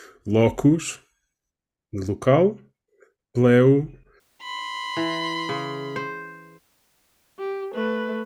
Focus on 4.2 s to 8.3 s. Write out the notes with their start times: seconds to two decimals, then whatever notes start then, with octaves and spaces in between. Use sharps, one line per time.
4.43 B5 C6
4.97 E3
5.49 C#3
5.96 C5
7.39 G4
7.75 A3 B4